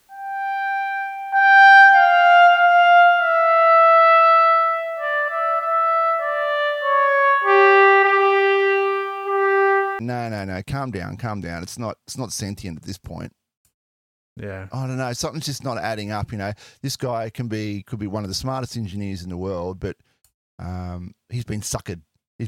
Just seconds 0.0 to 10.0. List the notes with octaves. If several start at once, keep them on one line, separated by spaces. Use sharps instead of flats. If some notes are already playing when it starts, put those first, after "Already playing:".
G5
G5
F5
F5
E5
D5
E5
E5
D5
C#5
G4
G4
G4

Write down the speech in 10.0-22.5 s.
"No, no, no, calm down, calm down. It's not, it's not sentient at this point." Yeah. I don't know. Something's just not adding up. You know, this guy can be could be one of the smartest engineers in the world, but um, he's been suckered. He's